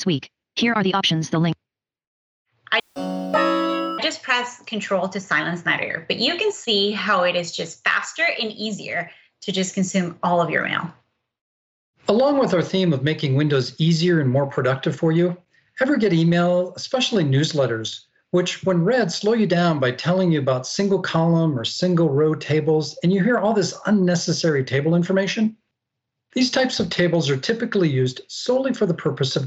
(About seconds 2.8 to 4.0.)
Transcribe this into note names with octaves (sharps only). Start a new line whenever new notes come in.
C#3 E3 F#3
E4 C#5 D#5 A5 E6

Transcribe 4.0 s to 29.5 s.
just press control to silence Narrator, but you can see how it is just faster and easier to just consume all of your mail. Along with our theme of making Windows easier and more productive for you, ever get email, especially newsletters, which when read slow you down by telling you about single column or single row tables, and you hear all this unnecessary table information? These types of tables are typically used solely for the purpose of